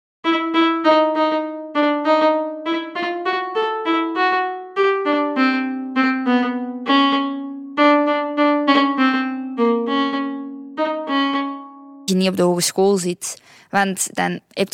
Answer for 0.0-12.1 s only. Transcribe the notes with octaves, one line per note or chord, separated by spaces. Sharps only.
E4
E4
D#4
D#4
D4
D#4
E4
F4
F#4
A4
E4
F#4
G4
D4
C4
C4
B3
C#4
D4
D4
D4
C#4
C4
A#3
C#4
D#4
C#4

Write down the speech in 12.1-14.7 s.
je niet op de hogeschool zit. Want dan heb